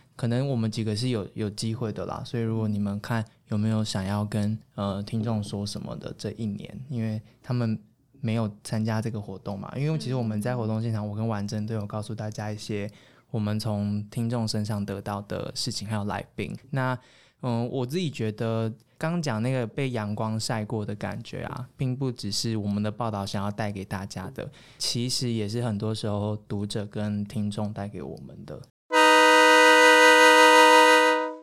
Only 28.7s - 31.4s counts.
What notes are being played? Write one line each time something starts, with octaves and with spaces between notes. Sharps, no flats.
D#4 B4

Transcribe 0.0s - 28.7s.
可能我们几个是有有机会的啦，所以如果你们看有没有想要跟呃听众说什么的这一年，因为他们没有参加这个活动嘛，因为其实我们在活动现场，我跟婉珍都有告诉大家一些我们从听众身上得到的事情，还有来宾。那嗯，我自己觉得刚刚讲那个被阳光晒过的感觉啊，并不只是我们的报道想要带给大家的，其实也是很多时候读者跟听众带给我们的。